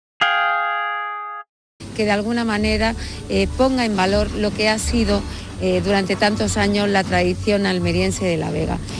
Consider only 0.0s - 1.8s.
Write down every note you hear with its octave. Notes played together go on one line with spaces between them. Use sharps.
G#4 F5 G5